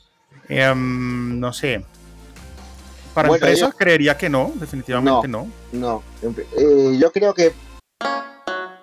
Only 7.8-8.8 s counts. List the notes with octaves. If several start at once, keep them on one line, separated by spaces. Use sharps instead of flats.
A#3 C#4
F#3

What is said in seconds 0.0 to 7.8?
Em, no sé. Para empresa creería que no, definitivamente no. No, eh, yo creo que